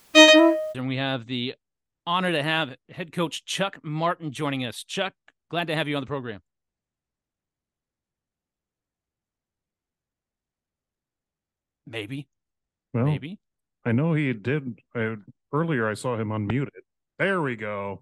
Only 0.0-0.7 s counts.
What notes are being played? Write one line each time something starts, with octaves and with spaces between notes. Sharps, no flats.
D#4 D#5
D#4
E4